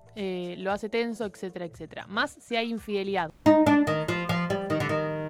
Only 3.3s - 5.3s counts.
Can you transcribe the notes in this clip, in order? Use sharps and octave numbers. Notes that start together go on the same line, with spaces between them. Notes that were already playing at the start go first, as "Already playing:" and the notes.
D#4
D4
D#3
F3
F3
G3
D#3
D3
D#3